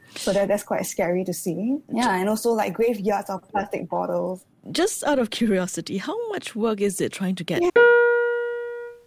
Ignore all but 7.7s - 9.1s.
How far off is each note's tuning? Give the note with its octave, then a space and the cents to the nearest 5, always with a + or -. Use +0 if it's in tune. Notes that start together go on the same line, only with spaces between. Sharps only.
A#4 +40